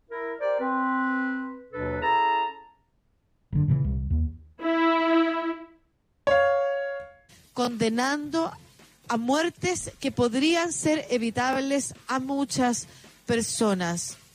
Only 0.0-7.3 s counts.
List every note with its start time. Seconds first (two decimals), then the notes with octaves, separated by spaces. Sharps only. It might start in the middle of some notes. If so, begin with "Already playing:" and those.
0.10 E4 A#4
0.40 G4 A#4 C5 D5
0.60 C4 B4
1.73 D#2 B2 F#3 D4 A4 B4
2.02 C#4 E4 G#4 A4 A5 A#5
3.53 F#1 D3
3.68 A#2 C#3 E3
3.84 C2
4.10 D#2
4.61 E4
6.27 C#5 F5